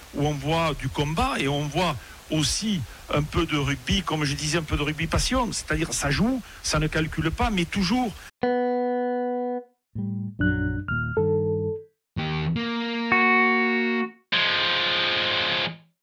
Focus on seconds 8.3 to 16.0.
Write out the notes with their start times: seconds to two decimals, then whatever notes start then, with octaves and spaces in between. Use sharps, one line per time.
8.43 B3
9.95 A2 G3
10.39 A#1 F#2 F#3 D4 F#6
10.88 D#1 A#2 F6
11.17 G2 D#3 A4
12.17 D#2 G4
12.56 A#3
13.12 F#4
14.33 F3 G#3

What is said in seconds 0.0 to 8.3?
où on voit du combat et on voit aussi un peu de rugby, comme je disais, un peu de rugby passion, c'est-à-dire ça joue, ça ne calcule pas, mais toujours